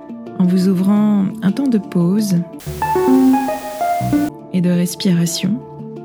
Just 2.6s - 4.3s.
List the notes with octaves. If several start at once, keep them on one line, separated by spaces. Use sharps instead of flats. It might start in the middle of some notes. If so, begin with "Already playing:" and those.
D2
A5
F#4
C4
G#5
D#5
F5
B1
D4